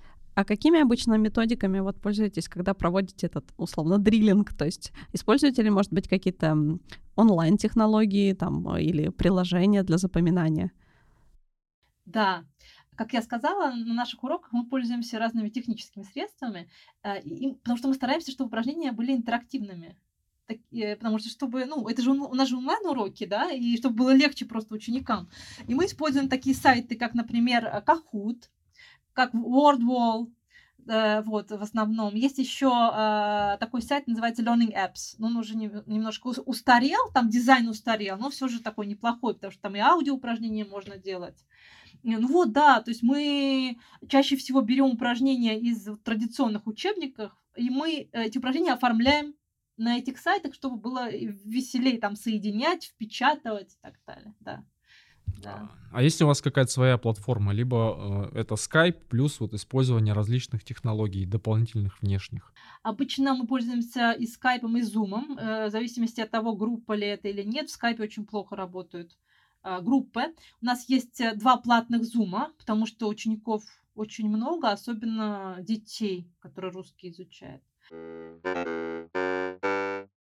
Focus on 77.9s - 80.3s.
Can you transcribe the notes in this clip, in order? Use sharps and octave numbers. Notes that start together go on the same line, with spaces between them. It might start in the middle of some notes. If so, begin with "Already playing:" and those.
Already playing: E2
F#2
F2
E2
F#2
G2